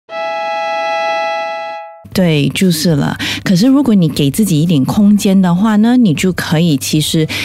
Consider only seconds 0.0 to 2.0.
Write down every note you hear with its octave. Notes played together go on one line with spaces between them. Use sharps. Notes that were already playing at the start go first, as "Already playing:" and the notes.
E5 G#5